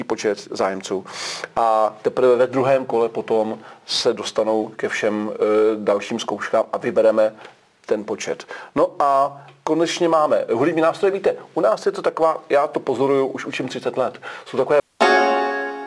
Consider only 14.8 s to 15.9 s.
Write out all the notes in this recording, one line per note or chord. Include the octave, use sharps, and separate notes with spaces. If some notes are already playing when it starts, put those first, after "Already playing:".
C#4 F4 F#4 G#4 C#5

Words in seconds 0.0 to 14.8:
počet zájemců. A teprve ve druhém kole potom se dostanou ke všem eh, dalším zkouškám a vybereme ten počet. No a konečně máme hudební nástroje. Víte, u nás je to taková, já to pozoruju, už učím 30 let, jsou takové